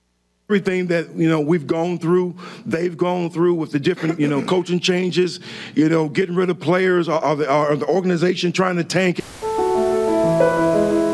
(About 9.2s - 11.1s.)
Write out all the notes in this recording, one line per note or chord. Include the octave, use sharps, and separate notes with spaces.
A4
F#4
A3
A4
E4
E3
B4
E4
G#3
E4